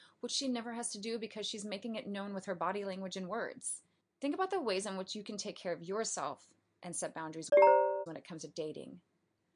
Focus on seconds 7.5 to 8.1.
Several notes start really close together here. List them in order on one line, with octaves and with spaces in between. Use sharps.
D5 G4 A#5 C5